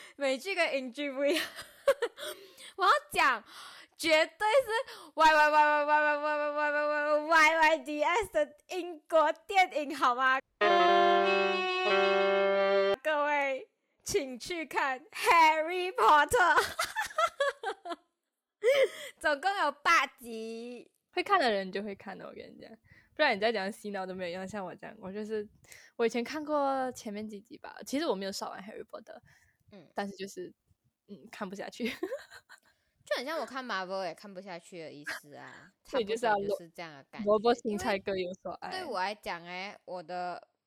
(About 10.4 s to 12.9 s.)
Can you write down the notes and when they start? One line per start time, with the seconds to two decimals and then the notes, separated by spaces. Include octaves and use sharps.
10.61 G#3 F4
10.69 G3
10.79 F#3
10.88 G3
11.25 F#4
11.86 G#3
11.89 G3
12.54 G4